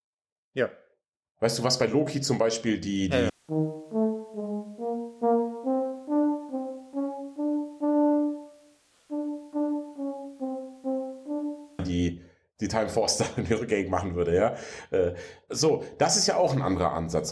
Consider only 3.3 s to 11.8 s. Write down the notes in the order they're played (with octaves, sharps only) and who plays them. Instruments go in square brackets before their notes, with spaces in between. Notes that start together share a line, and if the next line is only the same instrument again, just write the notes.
[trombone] D#3
A3
G#3
A#3
A#3
C4
D4
C4
C#4
D4
D4
D4
D4
C#4
C4
C4
D4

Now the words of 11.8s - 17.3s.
die die Time Force da in rückgängig machen würde, ja. Äh, so, das ist ja auch ein anderer Ansatz.